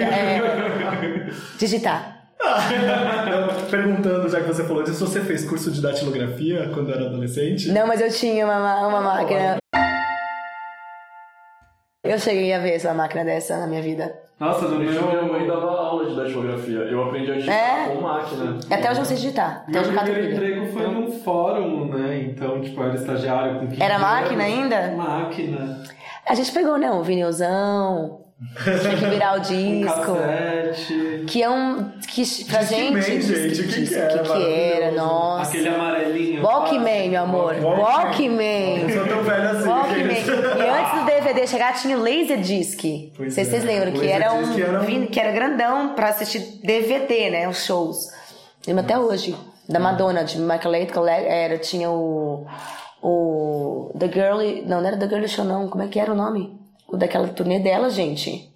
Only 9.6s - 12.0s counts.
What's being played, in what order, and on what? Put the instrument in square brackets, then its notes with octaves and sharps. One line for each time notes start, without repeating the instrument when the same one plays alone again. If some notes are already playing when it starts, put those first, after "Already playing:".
[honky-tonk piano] F5 A5 A#6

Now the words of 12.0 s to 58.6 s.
Eu cheguei a ver essa máquina dessa na minha vida. Nossa, no Minha minha mãe meu, dava aula de datilografia. Eu aprendi a digitar É? com máquina. Até hoje eu não sei digitar. Até meu hoje eu faço primeiro emprego foi num fórum, né? Então, tipo, eu era estagiário com 15 Era máquina anos. ainda? Máquina. A gente pegou, né? Um vinilzão. Tinha que virar o Um disco. cassete. Que é um. Que pra Discman, gente. gente, o que que era? que, que era? Nossa. Aquele amarelinho. Walkman, meu amor. Walkman. Walkman. Eu sou tão velho assim. Walkman. E antes do DVD chegar, tinha o Pois sei se é. vocês lembram, que era um era um- que era grandão pra assistir DVD, né? Os shows. Lembro até hoje. Da Madonna, de Michael Leitco, era, tinha o. O. The Girl. Não, não era The Girl Show, não. Como é que era o nome? O daquela turnê dela, gente.